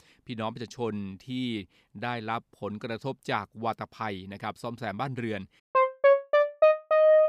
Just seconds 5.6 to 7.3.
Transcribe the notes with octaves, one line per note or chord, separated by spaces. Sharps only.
C5
C#5
D5
D#5
D#5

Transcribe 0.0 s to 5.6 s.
พี่น้องประชาชนที่ได้รับผลกระทบจากวาตภัยนะครับ ซ่อมแซมบ้านเรือน